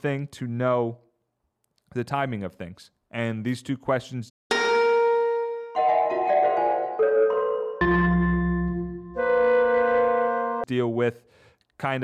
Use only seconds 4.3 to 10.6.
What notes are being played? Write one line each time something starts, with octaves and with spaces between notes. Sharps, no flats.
A#4
A#4 D#5 F#5 C6
D#5 E5 F#5 G#5 B5
F4 F#4 F#5 A5
D5 E5 F#5 G5 A5
F#4 G#4 A#4 C5 F5 C6
F4 C5 G#5
A4 C#5
B4 C6
C2 F3 F4 C6 A6
A#3 B4 C5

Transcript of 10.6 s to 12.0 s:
deal with kind